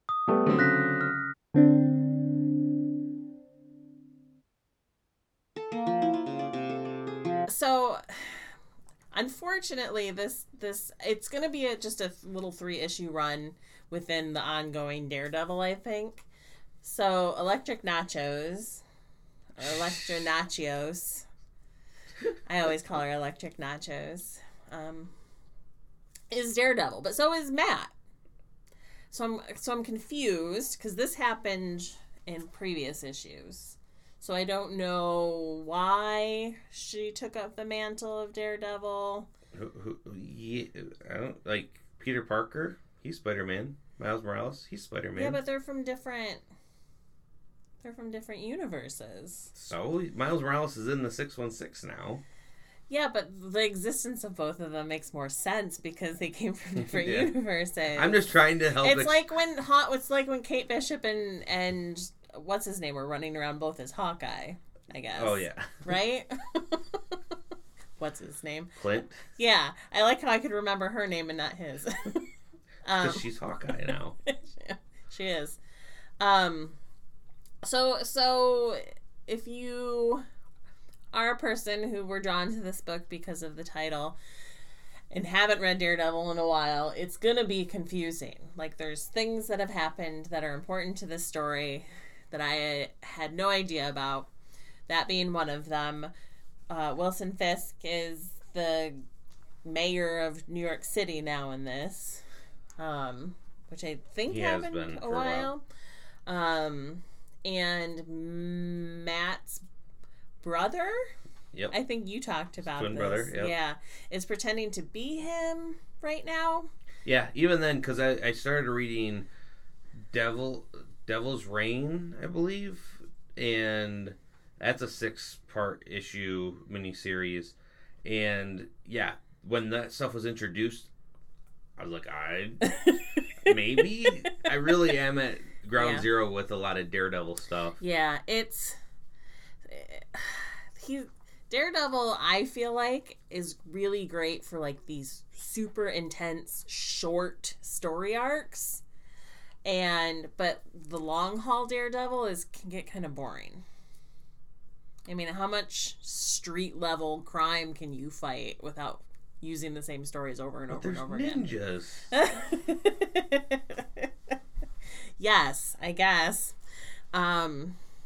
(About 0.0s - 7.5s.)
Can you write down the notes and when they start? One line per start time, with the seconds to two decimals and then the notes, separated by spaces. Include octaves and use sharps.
0.09 D#6
0.28 G3 A3 B3
0.46 D3 F#3 C4
0.59 C#3 F#6 A#6 B6
1.01 F6
1.54 D3 C4 D4
5.56 A4
5.72 A#3
5.87 F3
6.02 E4
6.14 F4
6.26 C#3
6.39 D5
6.53 C3
6.69 A4
6.85 D5
7.07 G#4
7.25 F3